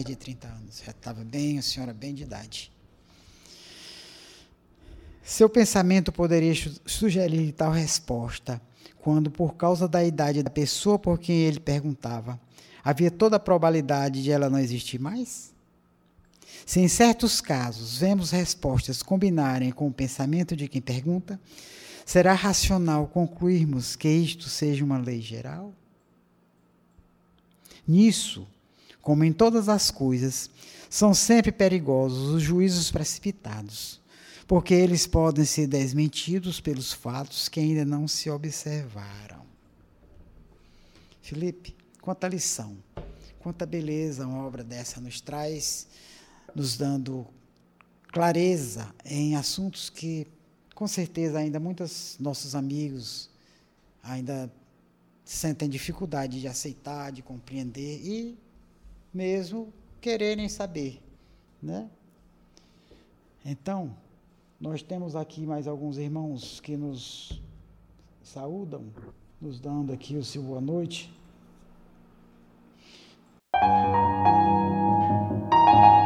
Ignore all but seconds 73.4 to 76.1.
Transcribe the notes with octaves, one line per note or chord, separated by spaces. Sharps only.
G5
G2 G#5
G2
A#5
G2
E3 G#5
G2
E3
G#2
G#2
G#2
E3 A#5
G#5
G#2
G#5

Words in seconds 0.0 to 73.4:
de 30 anos, já estava bem, a senhora bem de idade. Seu pensamento poderia sugerir tal resposta, quando, por causa da idade da pessoa por quem ele perguntava, havia toda a probabilidade de ela não existir mais? Se em certos casos vemos respostas combinarem com o pensamento de quem pergunta, será racional concluirmos que isto seja uma lei geral? Nisso, como em todas as coisas, são sempre perigosos os juízos precipitados, porque eles podem ser desmentidos pelos fatos que ainda não se observaram. Felipe, quanta lição, quanta beleza uma obra dessa nos traz, nos dando clareza em assuntos que, com certeza, ainda muitos nossos amigos ainda sentem dificuldade de aceitar, de compreender e mesmo quererem saber, né? Então, nós temos aqui mais alguns irmãos que nos saúdam, nos dando aqui o seu boa noite.